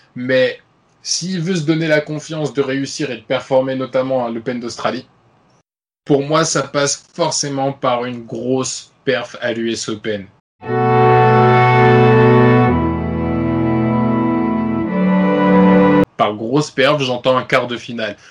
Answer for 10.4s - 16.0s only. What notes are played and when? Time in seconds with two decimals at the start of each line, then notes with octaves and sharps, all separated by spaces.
10.64 B2 A3 F#4 A4
12.77 E2 B2 A3 E4
14.88 D2 D3 F#3 D4 B4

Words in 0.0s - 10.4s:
mais s'il veut se donner la confiance de réussir et de performer notamment à l'Open d'Australie, pour moi, ça passe forcément par une grosse perf à l'US Open.